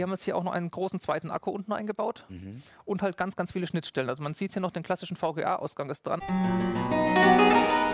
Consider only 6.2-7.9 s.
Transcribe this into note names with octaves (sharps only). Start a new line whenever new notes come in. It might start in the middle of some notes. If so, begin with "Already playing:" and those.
Already playing: G4
F#3
A#2
A#2
B2
D#4
F#3
F#4
B3 G4
D#4 G#4
A4
D#4 A#4
B4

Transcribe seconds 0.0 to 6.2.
Die haben jetzt hier auch noch einen großen zweiten Akku unten eingebaut und halt ganz, ganz viele Schnittstellen. Also man sieht hier noch den klassischen VGA-Ausgang ist dran.